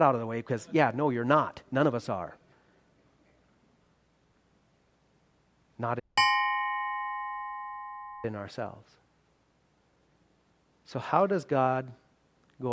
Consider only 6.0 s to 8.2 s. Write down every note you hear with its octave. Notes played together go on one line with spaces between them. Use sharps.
G#5 C6 A#6 C#7 F#7